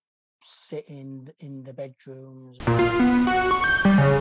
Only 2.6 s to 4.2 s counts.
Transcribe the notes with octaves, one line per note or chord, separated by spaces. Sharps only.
A#2
F4
B3
F#4
C#6
G6
G3
C#3